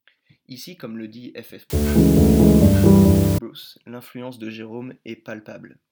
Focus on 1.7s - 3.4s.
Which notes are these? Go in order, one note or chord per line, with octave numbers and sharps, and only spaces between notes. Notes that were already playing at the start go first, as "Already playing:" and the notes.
D2
C#3 E3 G#3
D2
C#3 E3 G#3
G2
E3 G3
G2